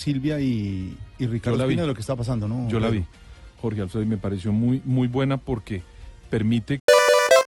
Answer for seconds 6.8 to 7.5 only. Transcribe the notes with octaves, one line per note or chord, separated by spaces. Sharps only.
B4 D5
C5 E5